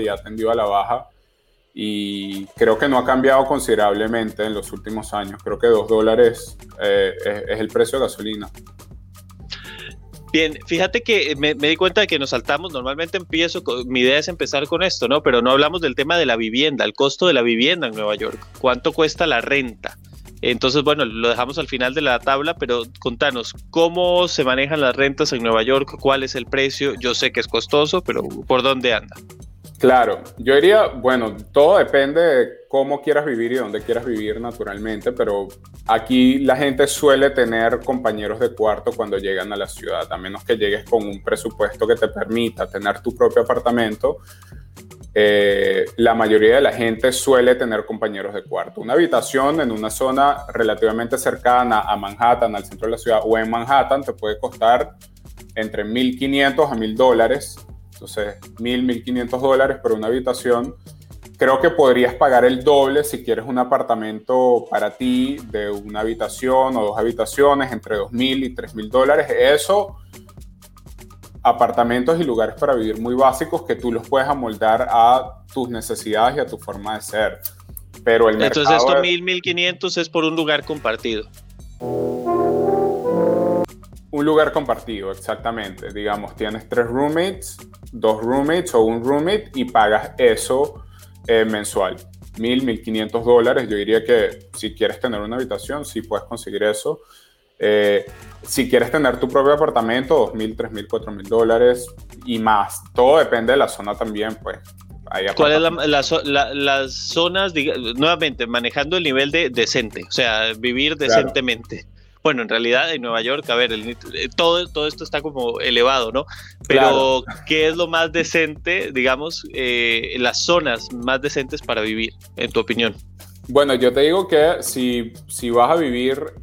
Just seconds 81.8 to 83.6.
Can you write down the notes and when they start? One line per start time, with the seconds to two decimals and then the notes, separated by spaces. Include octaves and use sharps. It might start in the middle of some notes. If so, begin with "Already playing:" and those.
Already playing: E2 B2
82.24 E2 B2 F4
82.63 G4
83.04 A1 A2 F3 B4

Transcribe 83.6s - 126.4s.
Un lugar compartido, exactamente. Digamos, tienes tres roommates, dos roommates o un roommate y pagas eso eh, mensual. 1000, 1500 dólares. Yo diría que si quieres tener una habitación, sí puedes conseguir eso. Eh, si quieres tener tu propio apartamento, 2.000, 3.000, 4.000 dólares y más. Todo depende de la zona también, pues. ¿Cuáles son las zonas, nuevamente, manejando el nivel de decente? O sea, vivir decentemente. Bueno, en realidad en Nueva York, a ver, todo, todo esto está como elevado, ¿no? Pero, ¿qué es lo más decente, digamos, eh, las zonas más decentes para vivir, en tu opinión? Bueno, yo te digo que si, si vas a vivir